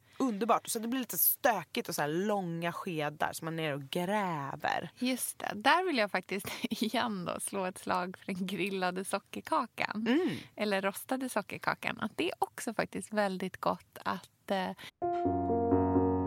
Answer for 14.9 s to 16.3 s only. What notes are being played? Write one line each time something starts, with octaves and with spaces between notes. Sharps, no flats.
F4
F#2
A#3
F#2
F#2